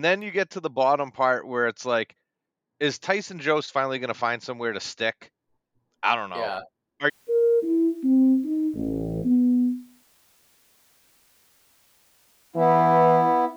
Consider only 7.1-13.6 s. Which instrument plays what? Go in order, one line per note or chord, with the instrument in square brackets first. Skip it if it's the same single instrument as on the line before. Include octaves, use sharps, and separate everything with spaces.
[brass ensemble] A#4
E4
C4
D#4
A1
B3
[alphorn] E3 [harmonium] B3 E4